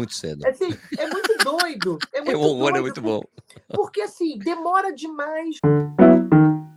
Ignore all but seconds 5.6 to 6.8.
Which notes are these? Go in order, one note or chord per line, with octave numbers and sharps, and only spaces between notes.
D3
F#3 B3 E4
D#3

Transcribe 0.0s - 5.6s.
muito cedo. É, assim, é muito doido. É, muito é um horror, é doido, é muito bom. Porque, assim, demora demais.